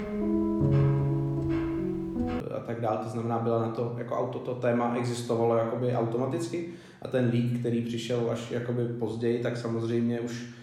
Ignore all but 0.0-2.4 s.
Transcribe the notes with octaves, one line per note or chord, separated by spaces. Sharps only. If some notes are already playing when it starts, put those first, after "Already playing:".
Already playing: G#3
E4
C#3
E4
E4
F#3
B3